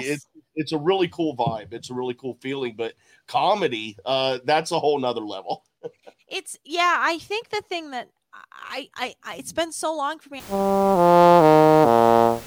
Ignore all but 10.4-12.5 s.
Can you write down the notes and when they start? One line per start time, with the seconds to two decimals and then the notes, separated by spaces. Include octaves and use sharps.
10.50 G3
10.96 F3
11.41 D#3
11.86 A#2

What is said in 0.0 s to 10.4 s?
it's it's a really cool vibe. It's a really cool feeling. But comedy, uh, that's a whole nother level. it's yeah. I think the thing that I, I, I, it's been so long for me.